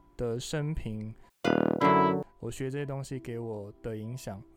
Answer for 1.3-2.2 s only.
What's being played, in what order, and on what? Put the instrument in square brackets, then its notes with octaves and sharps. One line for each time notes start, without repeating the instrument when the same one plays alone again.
[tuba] D#1 [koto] B4 F5
[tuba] F#2 [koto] D3 F#3 [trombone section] E4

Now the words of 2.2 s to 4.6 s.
我学这些东西给我的影响，